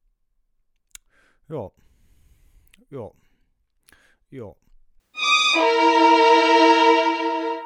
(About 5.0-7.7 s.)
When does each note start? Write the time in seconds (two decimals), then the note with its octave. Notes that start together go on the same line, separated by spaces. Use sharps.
5.19 D6 D#6
5.62 E4 A#4